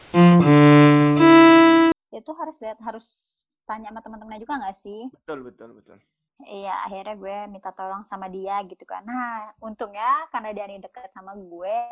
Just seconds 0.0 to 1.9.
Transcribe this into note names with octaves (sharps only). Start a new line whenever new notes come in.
F3
D3
E4